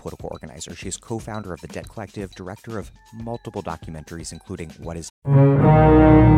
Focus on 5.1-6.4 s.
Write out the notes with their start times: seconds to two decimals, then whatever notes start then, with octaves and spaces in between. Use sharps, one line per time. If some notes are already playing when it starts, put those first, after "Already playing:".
5.29 C#3
5.61 B1 A#2 D#3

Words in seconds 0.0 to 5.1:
political organizer. She is co founder of the Debt Collective, director of multiple documentaries, including What is